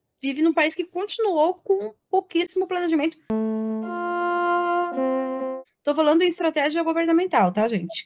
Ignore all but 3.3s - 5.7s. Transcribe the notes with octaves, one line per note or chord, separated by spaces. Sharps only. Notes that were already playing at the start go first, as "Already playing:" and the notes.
Already playing: A3
F4
C4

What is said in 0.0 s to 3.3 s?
vive num país que continuou com pouquíssimo planejamento.